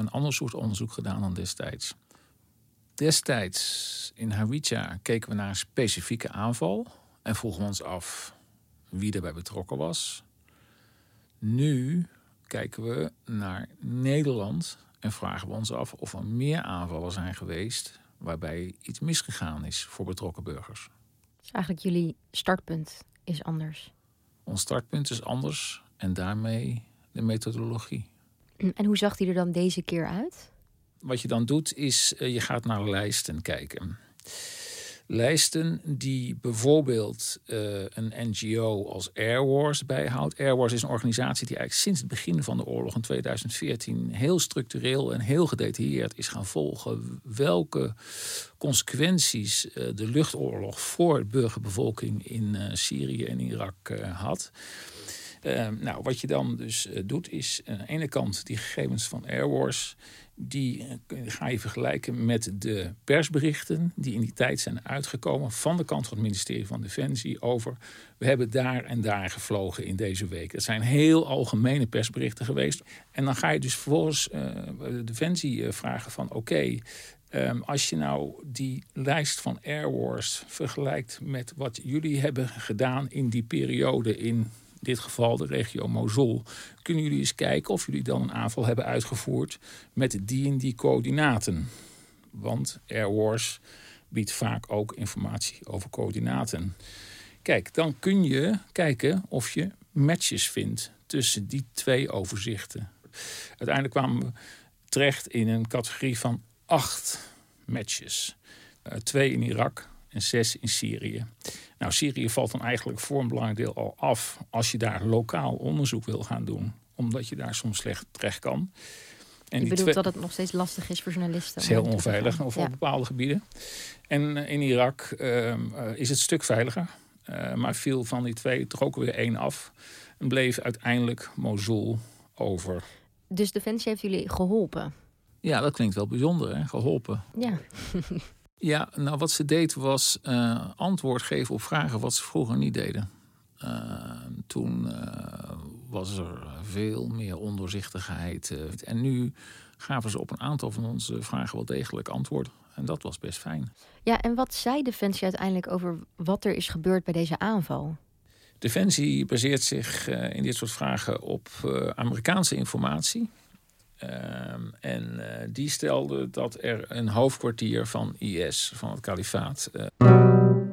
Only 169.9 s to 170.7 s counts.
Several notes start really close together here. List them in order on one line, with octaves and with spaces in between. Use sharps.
B2 G3 F#3